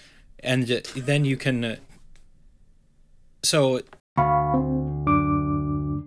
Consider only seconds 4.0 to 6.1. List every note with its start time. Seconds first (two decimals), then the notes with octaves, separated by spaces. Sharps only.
4.17 D2 F5 B5 C#6
4.54 C4
5.06 F#2 D4 D6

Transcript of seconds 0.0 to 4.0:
And then you can. Uh, so